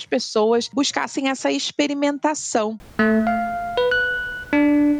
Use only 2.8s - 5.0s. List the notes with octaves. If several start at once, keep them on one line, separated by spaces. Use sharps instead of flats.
A3
F5
B4
F#6
D4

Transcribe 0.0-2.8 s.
pessoas buscassem essa experimentação